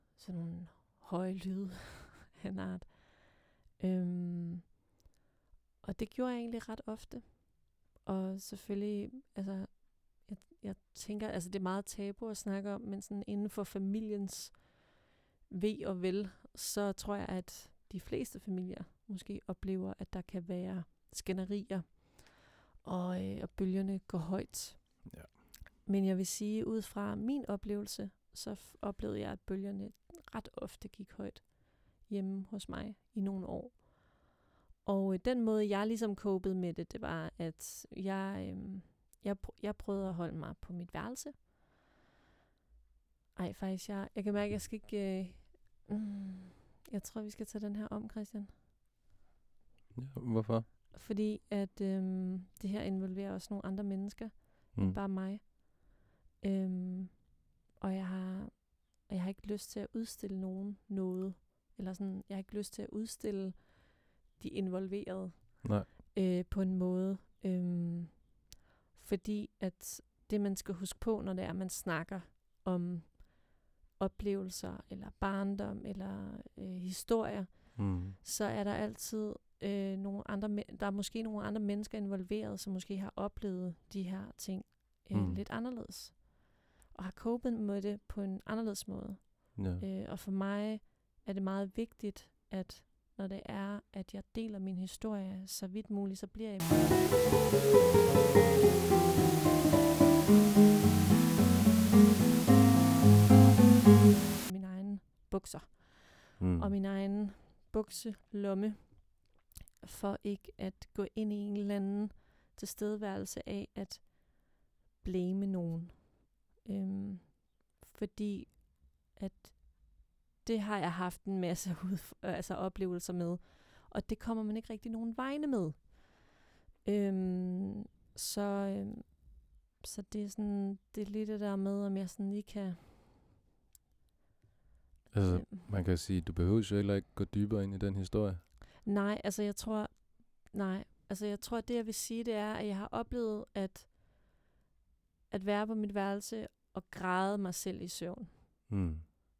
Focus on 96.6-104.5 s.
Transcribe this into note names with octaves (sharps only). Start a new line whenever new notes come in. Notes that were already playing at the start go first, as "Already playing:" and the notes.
Already playing: E3
D2 D#4 F4
E4 F#4
D2
A4 B4
D2
A4 B4
C#3 G#4 A#4
A4 B4
F2
G#4 A#4
C#3
A4 B4
F2 G#4 A#4
F2 F#4 G#4
E3 F4 G4
D#3 E4 F#4
D#2 D#4 F4
D#4
D#2 D4 E4
D#3 D4 E4
D#2 G#3 A#3
D#3 G#3
F#2 A3
E3 A3 B3
F#2 A3 B3
F#2 A3
F#2 G#3 A#3
E3 A3 B3
G#2 A#3 C4
E3
G#2
G#2 A#3 C4
G#2 A3 B3
G#2 G#3 A#3
E2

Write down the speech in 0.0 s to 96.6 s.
sådan nogle høje lyde af en art. Øhm, og det gjorde jeg egentlig ret ofte. Og selvfølgelig, altså, jeg, jeg tænker, altså det er meget tabu at snakke om, men sådan inden for familiens ved og vel, så tror jeg, at de fleste familier måske oplever, at der kan være skænderier, og, øh, og bølgerne går højt. Ja. Men jeg vil sige, ud fra min oplevelse, så oplevede jeg, at bølgerne ret ofte gik højt hjemme hos mig i nogle år. Og øh, den måde, jeg ligesom copede med det, det var, at jeg, øh, jeg, jeg prøvede at holde mig på mit værelse. Ej, faktisk, jeg, jeg kan mærke, at jeg skal ikke... Øh, mm, jeg tror, vi skal tage den her om, Christian. Ja, hvorfor? Fordi at øh, det her involverer også nogle andre mennesker, mm. end bare mig. Øhm, og jeg har, og jeg har ikke lyst til at udstille nogen noget. Eller sådan, jeg har ikke lyst til at udstille de involverede Nej. øh, på en måde. Øhm, fordi at det, man skal huske på, når det er, at man snakker om oplevelser, eller barndom, eller øh, historier, Mm. så er der altid øh, nogle andre, der er måske nogle andre mennesker involveret, som måske har oplevet de her ting øh, mm. lidt anderledes. Og har copet med det på en anderledes måde. Ja. Øh, og for mig er det meget vigtigt, at når det er, at jeg deler min historie så vidt muligt, så bliver jeg i